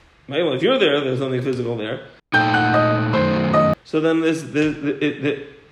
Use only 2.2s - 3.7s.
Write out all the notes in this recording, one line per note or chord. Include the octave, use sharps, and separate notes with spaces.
A#2 A3 D#4 A4 G5 G6
F#5 F#6
D#5 D#6
F#2 D#3 A3 C5 C6
D#5 D#6